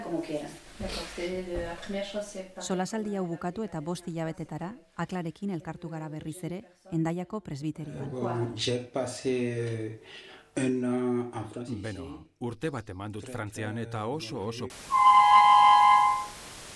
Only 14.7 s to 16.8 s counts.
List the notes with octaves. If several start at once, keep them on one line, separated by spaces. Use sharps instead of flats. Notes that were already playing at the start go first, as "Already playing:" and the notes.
G#5 B5 C6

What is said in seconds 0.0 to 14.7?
como quieran. Solasaldi hau bukatu eta bost hilabetetara, aklarekin elkartu gara berriz ere, endaiako presbiterioan. Ici. Beno, urte bat eman dut Frantzian eta oso oso